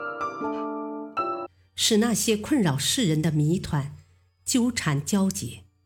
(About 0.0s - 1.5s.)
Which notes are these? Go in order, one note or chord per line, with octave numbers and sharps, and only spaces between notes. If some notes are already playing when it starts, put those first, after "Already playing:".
Already playing: A#4 D5 F5 D6 E6 F6
D6
A3 D4 A4 E5 A5
F4 C#5 E5 G5 E6